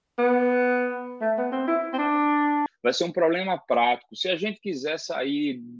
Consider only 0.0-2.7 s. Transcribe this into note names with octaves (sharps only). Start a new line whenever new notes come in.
B3
A3
B3
C4
E4
C4
D4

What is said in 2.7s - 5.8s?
vai ser um problema prático. Se a gente quiser sair